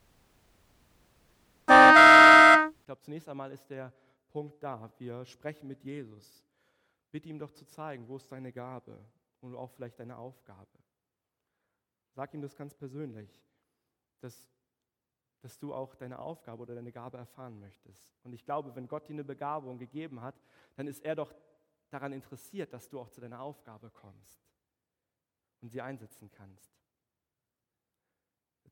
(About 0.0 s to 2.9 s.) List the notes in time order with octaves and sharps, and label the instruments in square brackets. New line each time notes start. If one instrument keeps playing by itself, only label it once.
[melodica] C4 D5 [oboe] D#4
[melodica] E5 F5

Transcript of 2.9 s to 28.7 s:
glaube, zunächst einmal ist der Punkt da. Wir sprechen mit Jesus. Bitte ihm doch zu zeigen, wo ist deine Gabe und auch vielleicht deine Aufgabe. Sag ihm das ganz persönlich, dass dass du auch deine Aufgabe oder deine Gabe erfahren möchtest. Und ich glaube, wenn Gott dir eine Begabung gegeben hat, dann ist er doch daran interessiert, dass du auch zu deiner Aufgabe kommst und sie einsetzen kannst. Der